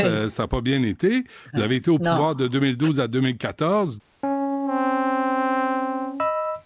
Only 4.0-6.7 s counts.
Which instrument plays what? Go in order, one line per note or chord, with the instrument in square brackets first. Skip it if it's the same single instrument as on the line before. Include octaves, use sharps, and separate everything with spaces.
[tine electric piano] C#4
[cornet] C4
[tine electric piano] D#5 B5 E6